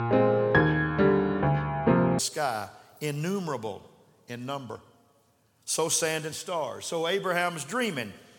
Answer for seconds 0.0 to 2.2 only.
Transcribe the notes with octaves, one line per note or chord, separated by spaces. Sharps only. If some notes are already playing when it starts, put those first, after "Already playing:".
Already playing: A#2
G#3 C4
D#2 G#6
D3 G3
D2
C3 F3 A#3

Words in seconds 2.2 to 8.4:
sky, innumerable in number. So, sand and stars. So, Abraham's dreaming.